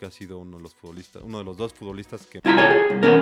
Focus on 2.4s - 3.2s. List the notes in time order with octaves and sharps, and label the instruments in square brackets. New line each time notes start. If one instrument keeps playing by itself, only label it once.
[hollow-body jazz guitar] C2 E4 F4 A#5 B5
G4 A4 C#5 G#5
G#4
C2
E3 F3 B3 C#4 A#4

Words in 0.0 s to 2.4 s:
que ha sido uno de los futbolistas, uno de los dos futbolistas que